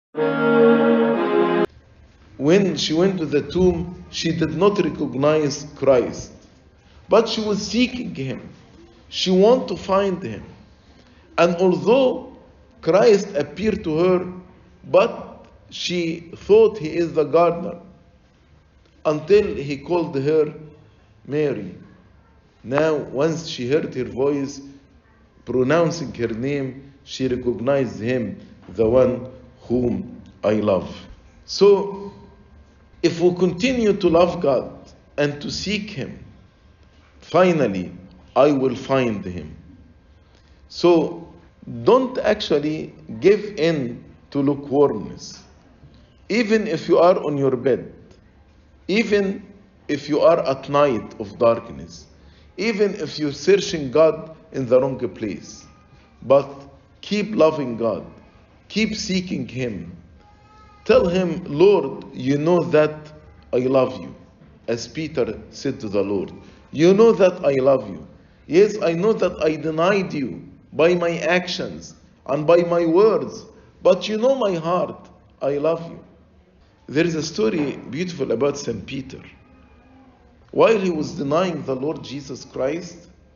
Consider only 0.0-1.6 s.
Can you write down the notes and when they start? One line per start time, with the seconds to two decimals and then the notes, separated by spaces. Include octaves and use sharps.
0.15 D#3 A#3 C#4
1.14 F3 G#3 C4 G#4